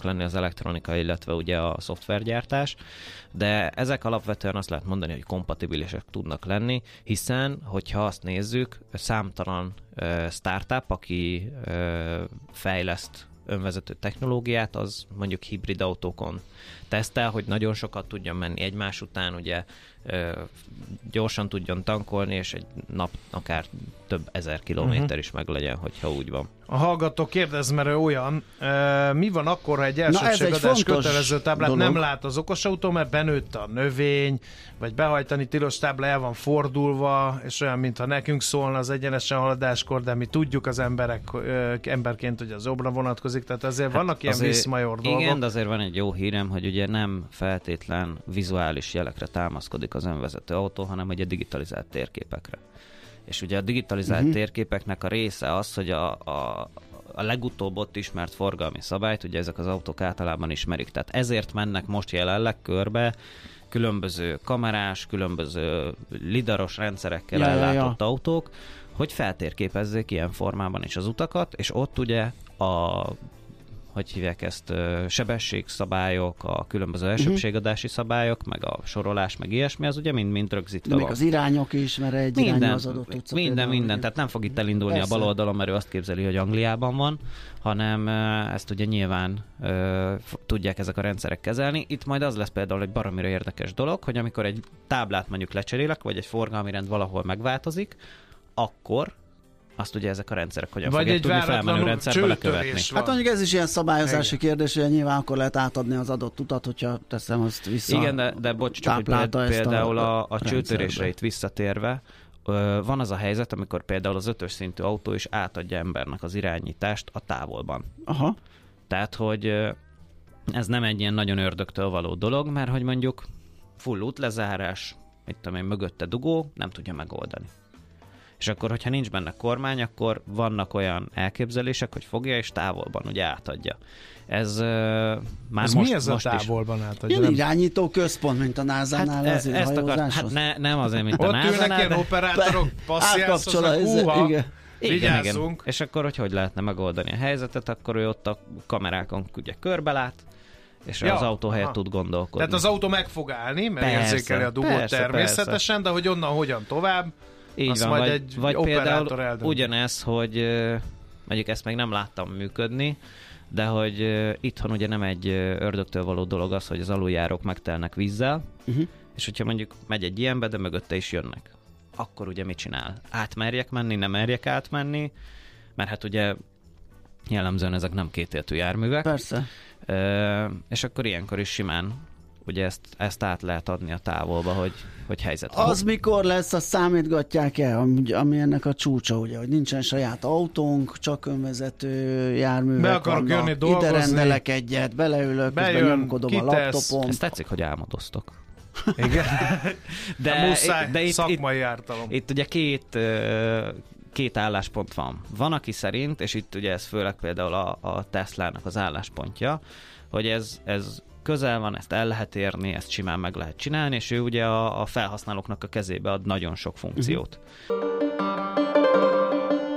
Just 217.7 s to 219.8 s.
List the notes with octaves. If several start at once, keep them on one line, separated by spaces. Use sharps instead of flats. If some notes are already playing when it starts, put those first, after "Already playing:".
Already playing: G3 A#4
D4
D4
G3
G3
D4
D4 D5
C5
G3 A#4
C5
G3
D4
D4